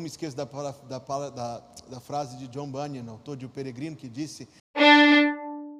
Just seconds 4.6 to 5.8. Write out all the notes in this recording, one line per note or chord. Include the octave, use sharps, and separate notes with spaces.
D4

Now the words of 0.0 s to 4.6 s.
me esqueça da, da, da, da, frase de John Bunyan, autor de O Peregrino, que disse: